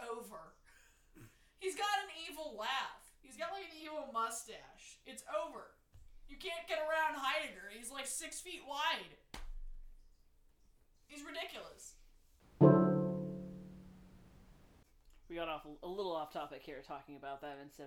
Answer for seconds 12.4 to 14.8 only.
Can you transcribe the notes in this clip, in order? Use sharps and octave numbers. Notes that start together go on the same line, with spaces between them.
D3 F#3 E4 A4 C5